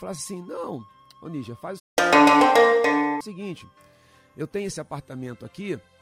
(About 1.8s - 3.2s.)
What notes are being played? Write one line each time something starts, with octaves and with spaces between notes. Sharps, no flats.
F3
D3
D3
C4
A#3
D3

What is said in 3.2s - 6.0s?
o seguinte, eu tenho esse apartamento aqui,